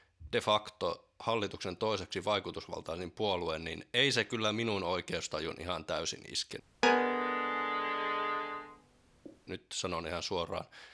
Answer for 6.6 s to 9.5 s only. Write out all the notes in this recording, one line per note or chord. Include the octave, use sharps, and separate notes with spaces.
D3 G#3 B3 A#4 G#5